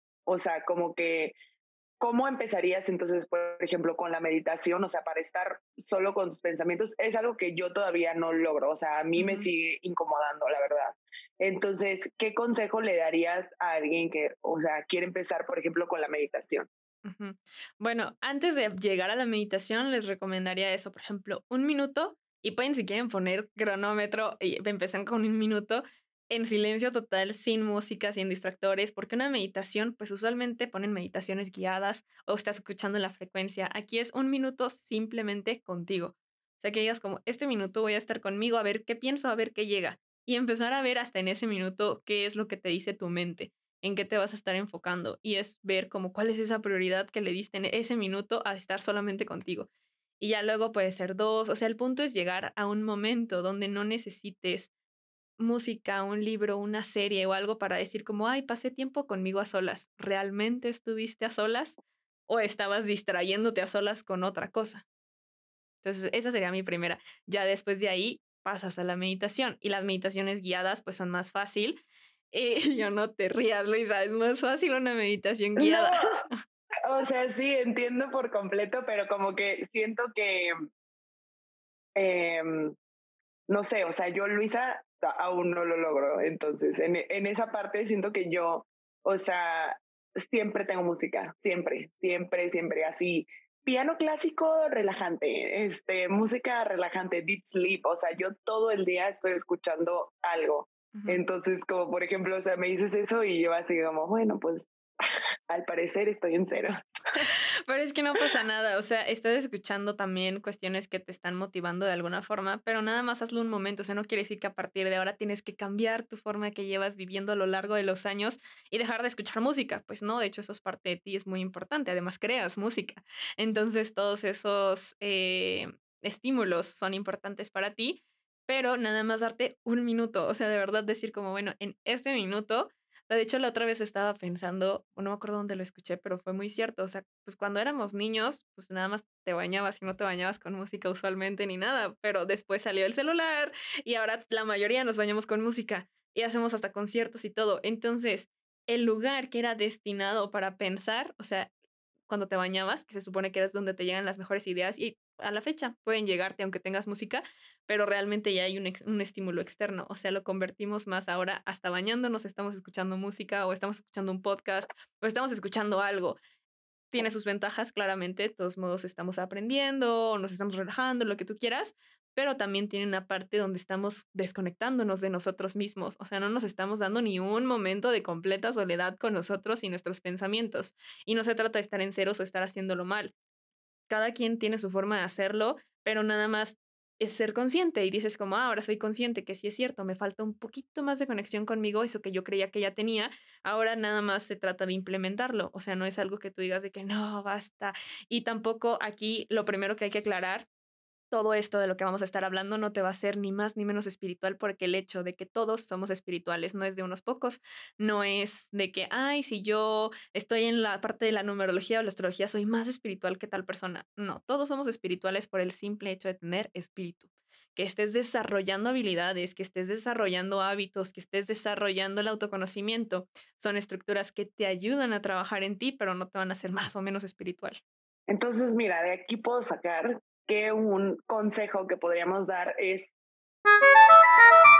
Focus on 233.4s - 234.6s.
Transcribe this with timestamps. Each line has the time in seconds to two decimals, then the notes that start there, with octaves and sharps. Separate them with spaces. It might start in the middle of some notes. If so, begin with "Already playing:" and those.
233.46 G#4
233.62 C#5
233.75 A5
233.89 E5
234.04 B5
234.18 A#4
234.31 E5
234.44 D6